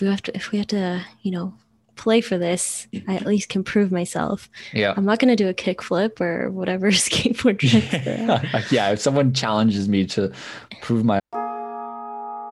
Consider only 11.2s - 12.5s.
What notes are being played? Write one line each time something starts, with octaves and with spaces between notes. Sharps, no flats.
A#3 G#4